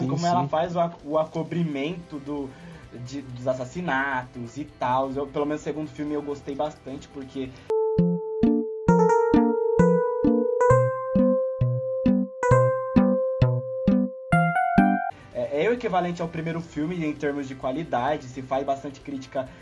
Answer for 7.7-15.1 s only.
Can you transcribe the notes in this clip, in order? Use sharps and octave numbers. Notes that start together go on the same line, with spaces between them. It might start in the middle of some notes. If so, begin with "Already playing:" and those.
Already playing: A4
F3
A#3 D4
F3 A#4
A4
A#4
A#3 D4
F3 B4
A#3 D4
B4
B2 C5
G3 B3
B2
G3 B3
B4
B2 C5
G3 B3
B2
G3 B3
E3 F5
F#5
G3 B3 D4 G5